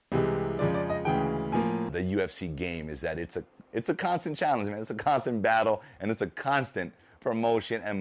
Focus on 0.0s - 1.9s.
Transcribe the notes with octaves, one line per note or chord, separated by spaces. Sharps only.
C2 C3 E3 G#3
F2 C#3 F3 G#3 D5
D5
D#5
D2 C#3 E3 G#3 G5
A2 F3 A#3 G#5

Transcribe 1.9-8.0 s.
the UFC game is that it's a it's a constant challenge, man. It's a constant battle, and it's a constant promotion and